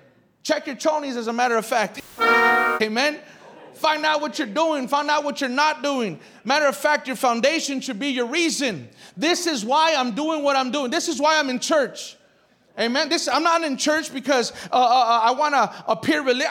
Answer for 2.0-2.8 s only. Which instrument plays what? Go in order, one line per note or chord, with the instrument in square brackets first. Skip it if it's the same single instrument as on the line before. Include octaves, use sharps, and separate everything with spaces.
[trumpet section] A#3 B3 D#4 F#4 A#4